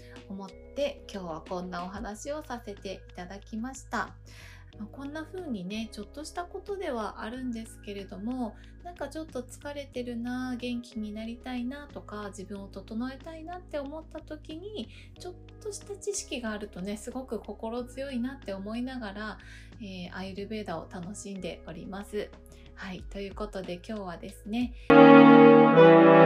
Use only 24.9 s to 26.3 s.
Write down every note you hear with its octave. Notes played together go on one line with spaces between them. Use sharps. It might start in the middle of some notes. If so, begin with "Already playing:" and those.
Already playing: D#3 A#3 C#4
E3 G3 C#4 B4